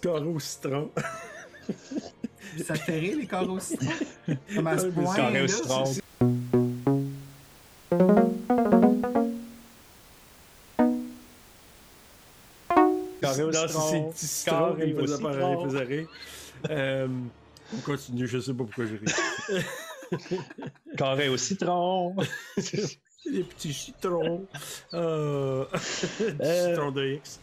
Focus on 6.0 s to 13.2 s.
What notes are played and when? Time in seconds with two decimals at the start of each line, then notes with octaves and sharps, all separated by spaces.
6.21 B2
6.53 B2
6.87 C#3
7.92 F3
8.00 F#3
8.09 G#3
8.17 F#3 A#3
8.50 B3
8.58 A#3
8.65 G#3
8.72 F#3 A#3
8.82 G#3 B3
9.03 B3
9.15 A#3 C#4
10.79 B3 D#4
12.70 F4
12.77 D#4 F#4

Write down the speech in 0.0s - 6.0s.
carreaux au citron. Ça te fait rire, les carreaux au citron? Comme à ce point, ces